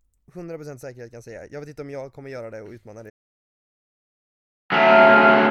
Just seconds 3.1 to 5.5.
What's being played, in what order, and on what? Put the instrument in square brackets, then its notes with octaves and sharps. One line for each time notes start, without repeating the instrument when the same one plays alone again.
[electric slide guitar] F#3 A3 [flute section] E5 G#5 F6